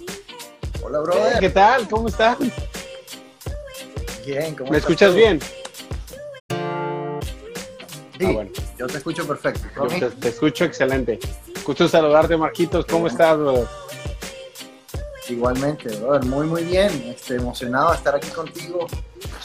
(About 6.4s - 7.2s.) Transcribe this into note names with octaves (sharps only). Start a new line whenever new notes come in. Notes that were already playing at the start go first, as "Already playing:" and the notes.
D3 F3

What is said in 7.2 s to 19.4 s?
Sí, Ah, bueno. yo te escucho perfecto. ¿Tú a Yo te, te escucho excelente. Gusto saludarte, Marquitos. ¿Cómo estás, brother? Igualmente, brother. Muy, muy bien. Este, emocionado de estar aquí contigo.